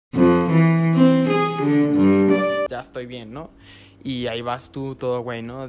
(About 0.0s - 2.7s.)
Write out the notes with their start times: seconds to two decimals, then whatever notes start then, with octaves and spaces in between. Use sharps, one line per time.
0.15 F2
0.50 E3
0.94 C4
1.29 G#4
1.62 D3
1.95 G2
2.32 D5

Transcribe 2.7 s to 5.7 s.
ya estoy bien, ¿no? Y ahí vas tú todo güey, ¿no?